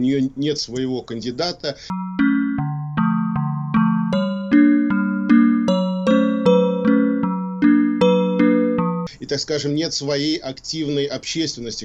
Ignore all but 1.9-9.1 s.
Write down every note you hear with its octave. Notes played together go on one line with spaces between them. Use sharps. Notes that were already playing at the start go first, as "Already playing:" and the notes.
Already playing: F#3
A3 C#4
D3
F3 A3
D3
F3 A3
G3 C#5
A#3 D4
G3
A#3 D4
F#3 C#5
A3 C#4 C5
F#3 B4
A3 C#4
F#3
A#3 D4
F#3 B4
A#3 D4
F3